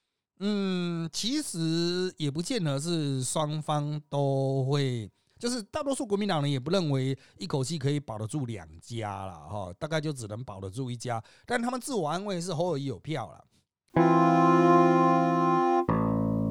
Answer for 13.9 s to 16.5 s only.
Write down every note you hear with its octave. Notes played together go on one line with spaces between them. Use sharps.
E3 C4 F4
A1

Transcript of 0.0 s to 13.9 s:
嗯，其实也不见得是双方都会，就是大多数国民党人也不认为一口气可以保得住两家了哈，大概就只能保得住一家，但他们自我安慰是侯友谊有票了，